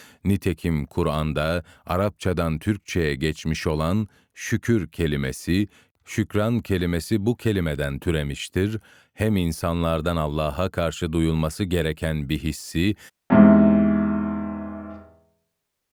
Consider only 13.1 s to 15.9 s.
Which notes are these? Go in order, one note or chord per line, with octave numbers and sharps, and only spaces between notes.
E2 G#2 C3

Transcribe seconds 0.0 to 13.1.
Nitekim Kur'an'da Arapçadan Türkçe'ye geçmiş olan şükür kelimesi, şükran kelimesi bu kelimeden türemiştir. Hem insanlardan Allah'a karşı duyulması gereken bir hissi,